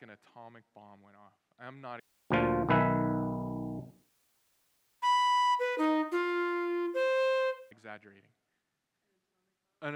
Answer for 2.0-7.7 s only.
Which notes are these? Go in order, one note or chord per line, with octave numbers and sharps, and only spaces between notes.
D2 A#2 F3 F4
B1 D#3 B4 E5 G#5
B5
B4
D#4
F4
C5